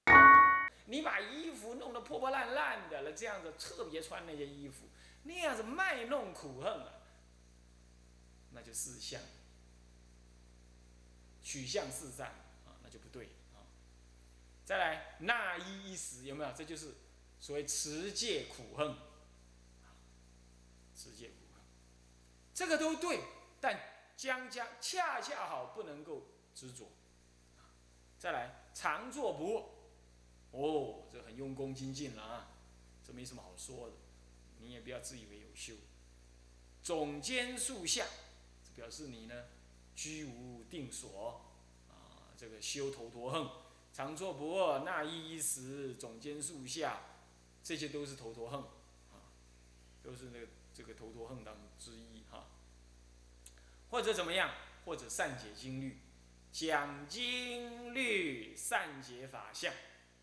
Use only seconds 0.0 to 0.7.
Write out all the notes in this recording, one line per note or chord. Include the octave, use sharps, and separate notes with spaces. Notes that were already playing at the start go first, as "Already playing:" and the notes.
C#6 F#6 A#6 C#7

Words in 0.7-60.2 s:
你把衣服弄得破破烂烂的了，这样子特别穿那些衣服，那样子卖弄苦恨啊，那就四相，取向四战啊，那就不对啊。再来那一一时有没有？这就是所谓持戒苦恨，持戒苦恨，这个都对，但将将恰恰好不能够执着。再来常坐不卧，哦，这很用功精进了啊，这没什么好说的，你也不要自以为有修。总监树下，表示你呢居无定所啊，这个修头陀横，常坐不卧，那一一时，总监树下，这些都是头陀横啊，都是那个这个头陀横当之一哈，或者怎么样，或者善解经律。讲经律善解法相，